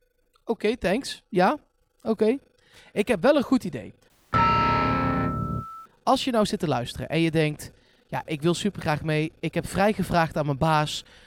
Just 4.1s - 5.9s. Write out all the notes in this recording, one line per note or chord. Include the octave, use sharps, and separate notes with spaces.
D1 A#1 F2 A#5 E6